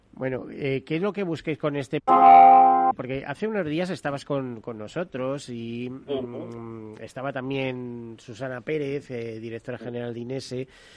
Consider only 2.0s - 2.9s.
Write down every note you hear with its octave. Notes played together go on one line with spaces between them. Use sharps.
F3 G#3 C4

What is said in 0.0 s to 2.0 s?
Bueno, eh, ¿qué es lo que busquéis con este?